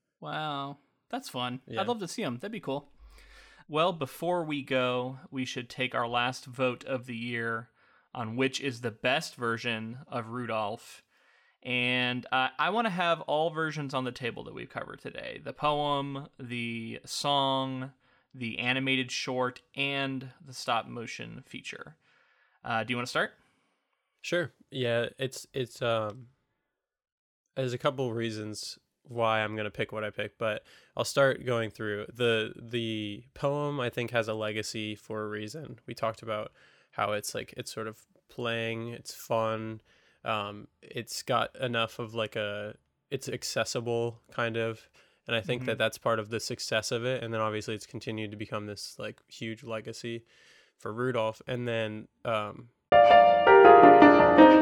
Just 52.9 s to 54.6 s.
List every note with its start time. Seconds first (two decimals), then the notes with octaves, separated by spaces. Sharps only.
52.92 D5 F5
53.10 D5 F5
53.47 G4 A#4
53.65 F4 G#4
53.83 D4 F4
54.02 D4
54.20 D4
54.38 C4 D#4